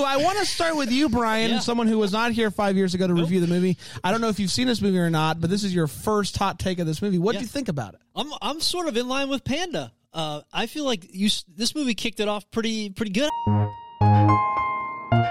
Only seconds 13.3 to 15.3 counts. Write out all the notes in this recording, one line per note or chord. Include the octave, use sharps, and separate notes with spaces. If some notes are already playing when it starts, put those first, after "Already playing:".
Already playing: A#5
G#2
G#2 G#5
C6
C6
A#2 F5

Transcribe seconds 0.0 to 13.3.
I want to start with you, Brian, Yeah. someone who was not here five years ago to review the movie. I don't know if you've seen this movie or not, but this is your first hot take of this movie. What do you think about it? I'm I'm sort of in line with Panda. Uh, I feel like you this movie kicked it off pretty pretty good.